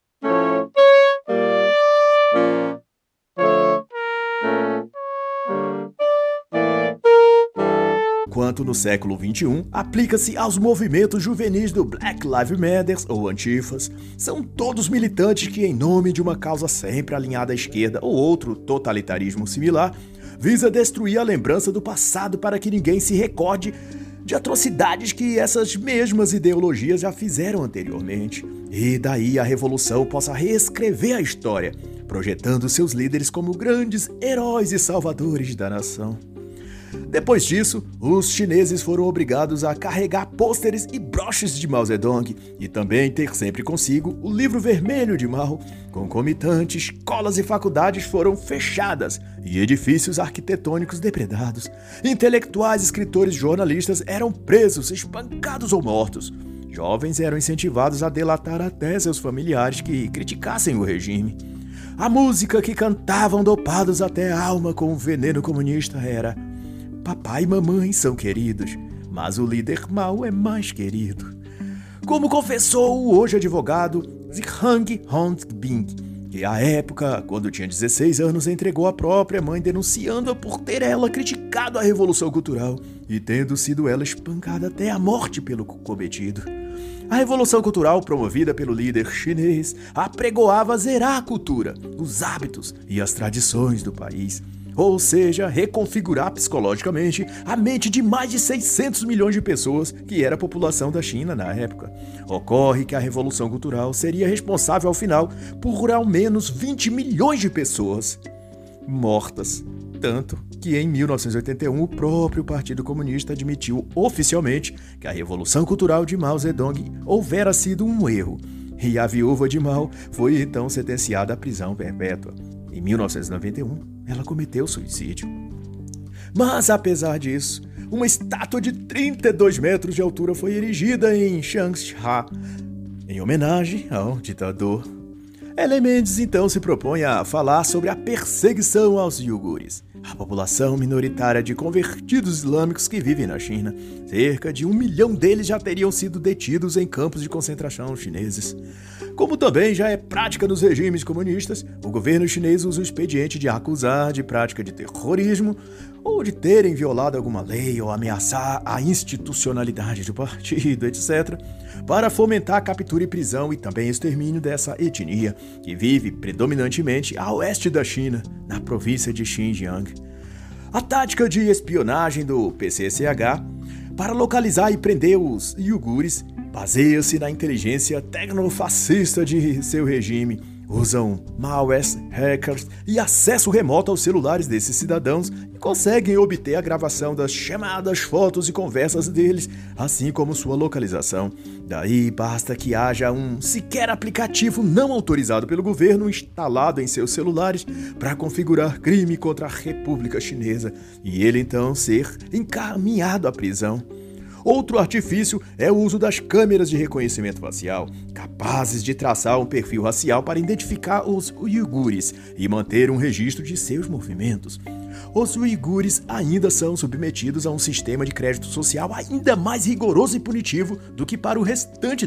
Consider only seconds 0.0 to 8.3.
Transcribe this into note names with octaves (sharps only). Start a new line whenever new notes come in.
A2 F3 A3 C#4 C#5
C#5
A#2 G3 A#3 D5
A#2 F3 A#3 C#4
D3 F3 A3 C#5
A#4
A#2 A3 C#4
C#5
D3 G3 A#3
D5
A2 E3 A#3 D5
A#4
G2 E3 G3 A4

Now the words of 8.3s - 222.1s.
quanto no século XXI, aplica-se aos movimentos juvenis do Black Lives Matter ou Antifas. São todos militantes que, em nome de uma causa sempre alinhada à esquerda ou outro totalitarismo similar, visa destruir a lembrança do passado para que ninguém se recorde de atrocidades que essas mesmas ideologias já fizeram anteriormente. E daí a revolução possa reescrever a história, projetando seus líderes como grandes heróis e salvadores da nação. Depois disso, os chineses foram obrigados a carregar pôsteres e broches de Mao Zedong e também ter sempre consigo o livro vermelho de Mao. Concomitantes, escolas e faculdades foram fechadas e edifícios arquitetônicos depredados. Intelectuais, escritores e jornalistas eram presos, espancados ou mortos. Jovens eram incentivados a delatar até seus familiares que criticassem o regime. A música que cantavam dopados até a alma com o veneno comunista era Papai e mamãe são queridos, mas o líder mau é mais querido. Como confessou o hoje advogado Zhang Hongbing, que à época, quando tinha 16 anos, entregou a própria mãe denunciando-a por ter ela criticado a Revolução Cultural e tendo sido ela espancada até a morte pelo cometido. A Revolução Cultural, promovida pelo líder chinês, apregoava zerar a cultura, os hábitos e as tradições do país ou seja, reconfigurar psicologicamente a mente de mais de 600 milhões de pessoas, que era a população da China na época. Ocorre que a Revolução Cultural seria responsável, ao final, por ao menos 20 milhões de pessoas mortas. Tanto que em 1981 o próprio Partido Comunista admitiu oficialmente que a Revolução Cultural de Mao Zedong houvera sido um erro, e a viúva de Mao foi então sentenciada à prisão perpétua. Em 1991, ela cometeu suicídio. Mas apesar disso, uma estátua de 32 metros de altura foi erigida em Changsha, em homenagem ao ditador. Ellen Mendes então se propõe a falar sobre a perseguição aos iugures, a população minoritária de convertidos islâmicos que vivem na China. Cerca de um milhão deles já teriam sido detidos em campos de concentração chineses. Como também já é prática nos regimes comunistas, o governo chinês usa o expediente de acusar de prática de terrorismo ou de terem violado alguma lei ou ameaçar a institucionalidade do partido, etc., para fomentar a captura e prisão e também extermínio dessa etnia, que vive predominantemente a oeste da China, na província de Xinjiang. A tática de espionagem do PCCH para localizar e prender os iugures baseia-se na inteligência tecnofascista de seu regime. Usam malwares, hackers e acesso remoto aos celulares desses cidadãos e conseguem obter a gravação das chamadas, fotos e conversas deles, assim como sua localização. Daí basta que haja um sequer aplicativo não autorizado pelo governo instalado em seus celulares para configurar crime contra a República Chinesa e ele então ser encaminhado à prisão. Outro artifício é o uso das câmeras de reconhecimento facial, capazes de traçar um perfil racial para identificar os uigures e manter um registro de seus movimentos. Os uigures ainda são submetidos a um sistema de crédito social ainda mais rigoroso e punitivo do que para o restante